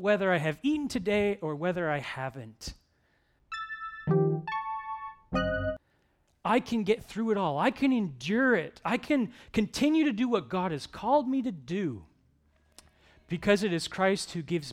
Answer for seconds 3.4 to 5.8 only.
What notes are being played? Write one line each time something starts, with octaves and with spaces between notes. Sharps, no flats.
E6 A6
D#3 F3 G4
A5 C#6
G1 F#2 C4 D#5 F#6